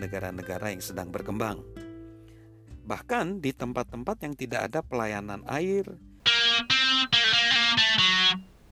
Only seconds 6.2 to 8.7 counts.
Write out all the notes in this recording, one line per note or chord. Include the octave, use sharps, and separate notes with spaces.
A#3
C4
A#3
A3
A#3
C4
A#3
A3
F#3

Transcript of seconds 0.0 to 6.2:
negara-negara yang sedang berkembang. Bahkan di tempat-tempat yang tidak ada pelayanan air,